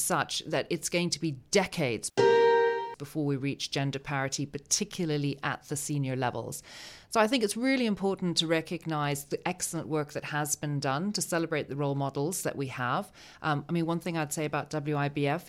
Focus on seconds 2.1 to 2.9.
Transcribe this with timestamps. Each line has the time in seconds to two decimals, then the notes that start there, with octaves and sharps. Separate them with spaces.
2.17 G4 A#4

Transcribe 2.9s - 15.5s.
before we reach gender parity, particularly at the senior levels. So I think it's really important to recognise the excellent work that has been done to celebrate the role models that we have. Um, I mean, one thing I'd say about WIBF